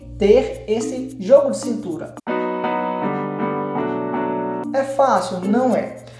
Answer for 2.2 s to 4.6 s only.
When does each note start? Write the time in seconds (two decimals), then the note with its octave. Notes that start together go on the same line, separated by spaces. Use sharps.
2.27 F#3 B3 D#4 F#4
2.64 F#3 B3 D#4 F#4
3.02 D3 G3 B3
3.39 D3 G3 B3
3.75 B2 F#3 A3 D4 F#4
4.13 B2 F#3 A3 D4 F#4